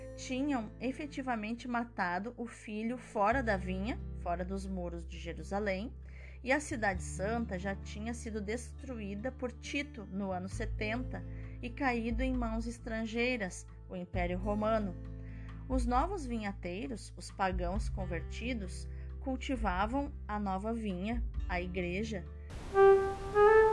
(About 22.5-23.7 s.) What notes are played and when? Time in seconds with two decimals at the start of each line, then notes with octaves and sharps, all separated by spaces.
22.74 G4
23.35 G#4
23.48 A4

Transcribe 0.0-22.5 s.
tinham efetivamente matado o filho fora da vinha, fora dos muros de Jerusalém, e a cidade santa já tinha sido destruída por Tito no ano 70 e caído em mãos estrangeiras, o Império Romano. Os novos vinhateiros, os pagãos convertidos, cultivavam a nova vinha, a igreja,